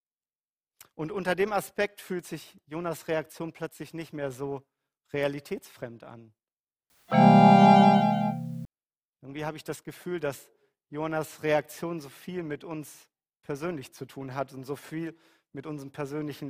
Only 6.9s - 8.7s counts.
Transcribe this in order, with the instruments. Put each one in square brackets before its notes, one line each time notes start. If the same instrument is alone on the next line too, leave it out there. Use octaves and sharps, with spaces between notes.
[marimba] C3 E3 A#3 [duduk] G3 [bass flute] G#3 [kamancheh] F5 G5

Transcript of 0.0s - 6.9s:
Und unter dem Aspekt fühlt sich Jonas Reaktion plötzlich nicht mehr so realitätsfremd an.